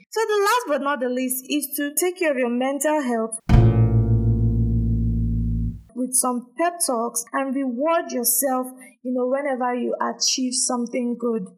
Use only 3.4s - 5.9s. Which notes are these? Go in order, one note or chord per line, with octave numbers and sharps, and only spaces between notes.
A1 A#2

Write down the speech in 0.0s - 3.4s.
So the last but not the least is to take care of your mental health